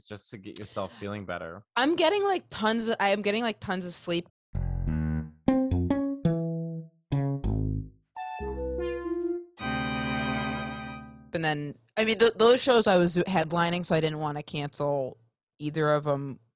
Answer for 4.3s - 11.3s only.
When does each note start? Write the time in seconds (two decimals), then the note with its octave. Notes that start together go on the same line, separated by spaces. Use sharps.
4.55 F1
4.87 D#2
5.48 C4
5.71 F2
5.90 C#4
6.25 E3
7.12 C#3
7.44 G#1
8.16 F#5 A5
8.40 C2 G#4
8.56 B4
8.78 F4
9.03 E4
9.20 E4
9.58 D2 C3 G5 B5 D#6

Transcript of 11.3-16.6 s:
And then, I mean, th- those shows I was headlining, so I didn't want to cancel either of them.